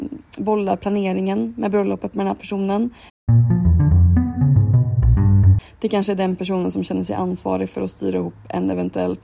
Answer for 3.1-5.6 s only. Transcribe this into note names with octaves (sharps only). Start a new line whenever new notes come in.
A#2
F3
E2
D3
F2
B3
C#3
G#2
B2
A#1
G2
F#2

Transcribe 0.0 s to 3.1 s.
bollar planeringen med bröllopet med den här personen.